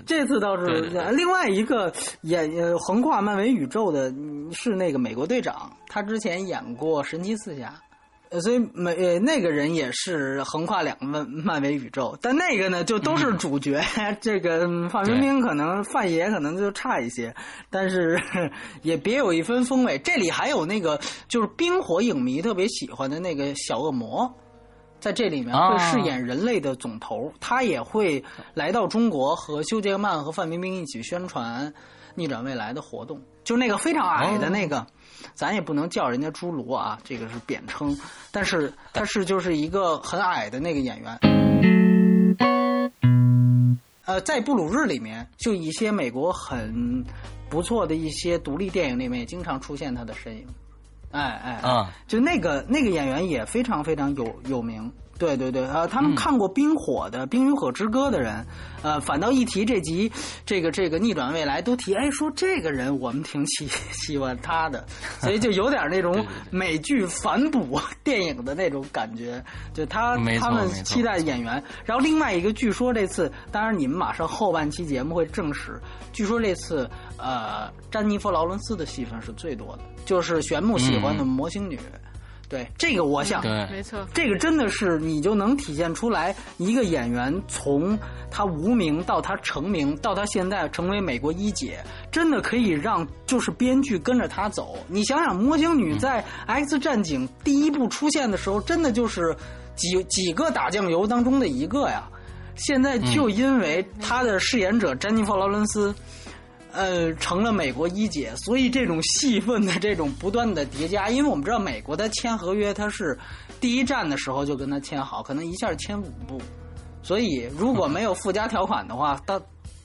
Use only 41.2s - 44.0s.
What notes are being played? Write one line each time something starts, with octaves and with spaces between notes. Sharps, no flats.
D2 G2 G#3 C4 C#4 D#4
F#3 A3
B3 B4 C#5
B2